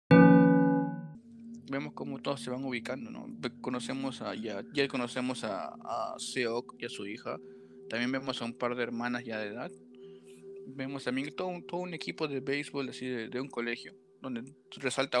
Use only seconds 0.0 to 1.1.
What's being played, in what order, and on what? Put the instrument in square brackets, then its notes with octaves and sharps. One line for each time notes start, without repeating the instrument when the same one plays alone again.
[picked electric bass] D#3 F3 A#3 [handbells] C#4 B4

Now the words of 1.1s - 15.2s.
Vemos como todos se van ubicando, ¿no? Conocemos a, ya, ya conocemos a, a Seok y a su hija. También vemos a un par de hermanas ya de edad. Vemos también todo un, todo un equipo de béisbol así de, un colegio, donde resalta